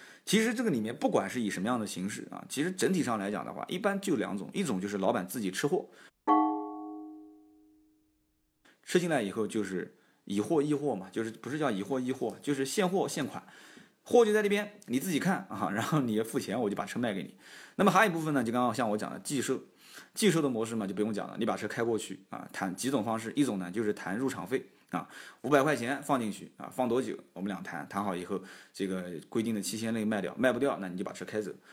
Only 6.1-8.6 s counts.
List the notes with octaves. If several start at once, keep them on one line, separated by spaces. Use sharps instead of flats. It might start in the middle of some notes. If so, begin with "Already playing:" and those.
D#4 G#4 F5 F#5 C#6